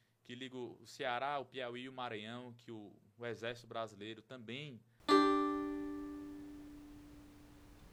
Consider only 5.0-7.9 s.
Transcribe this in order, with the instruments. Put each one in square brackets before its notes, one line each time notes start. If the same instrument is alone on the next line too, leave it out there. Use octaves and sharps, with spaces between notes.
[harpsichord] D4 G4